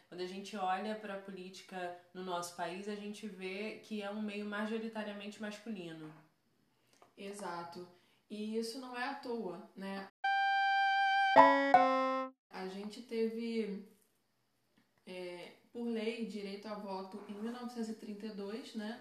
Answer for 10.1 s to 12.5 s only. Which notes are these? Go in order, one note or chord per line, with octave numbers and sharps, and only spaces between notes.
G5
C#4 E5 A5 B5
C4 F#5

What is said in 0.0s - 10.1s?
Quando a gente olha para a política no nosso país, a gente vê que é um meio majoritariamente masculino. Exato. E isso não é à toa, né?